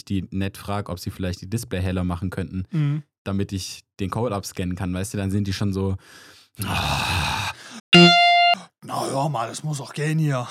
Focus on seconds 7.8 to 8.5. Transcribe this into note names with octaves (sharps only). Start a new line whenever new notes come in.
F3 F5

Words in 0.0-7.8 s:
die nett frage, ob sie vielleicht die Display heller machen könnten, Mhm. damit ich den Code abscannen kann, weißt du, dann sind die schon so. "Ah."